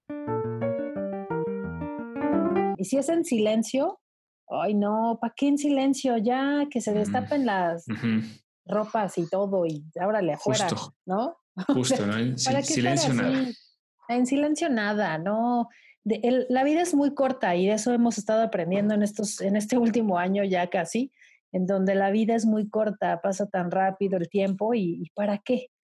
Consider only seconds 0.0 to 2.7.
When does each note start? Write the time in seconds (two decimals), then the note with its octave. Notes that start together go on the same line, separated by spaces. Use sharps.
0.10 D4
0.27 A#2 A4
0.44 A#2
0.61 A#3 C#5
0.79 D4
0.96 G3 D5
1.13 G4
1.30 E3 A#4
1.47 G3
1.64 E2
1.81 D4
1.99 A#3
2.16 C#4
2.21 D4
2.32 G3 E4
2.45 F4
2.50 G3
2.56 G4